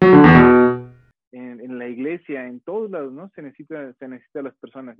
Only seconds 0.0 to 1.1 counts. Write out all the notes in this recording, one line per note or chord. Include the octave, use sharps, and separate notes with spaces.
F#3
D3
E2
B2